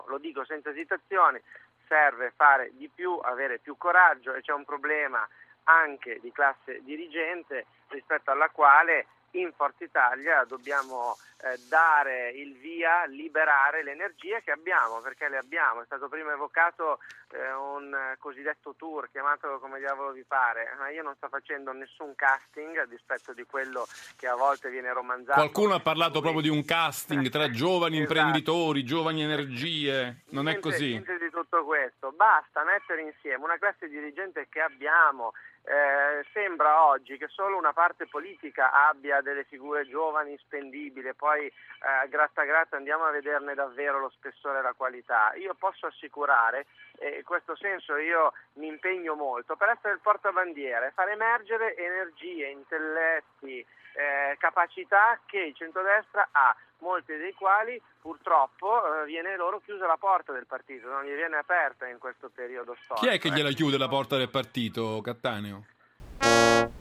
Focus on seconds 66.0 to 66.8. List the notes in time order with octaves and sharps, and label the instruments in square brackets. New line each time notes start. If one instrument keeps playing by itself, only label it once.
[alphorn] A#2 [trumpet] C#4